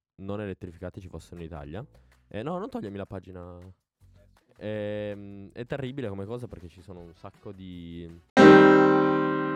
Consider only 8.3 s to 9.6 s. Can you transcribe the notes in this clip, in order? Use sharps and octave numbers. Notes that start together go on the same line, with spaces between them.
D#3 G3 C4